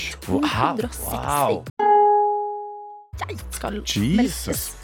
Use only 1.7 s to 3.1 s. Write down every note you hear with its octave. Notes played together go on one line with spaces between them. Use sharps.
G#4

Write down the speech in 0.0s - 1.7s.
260 Wow.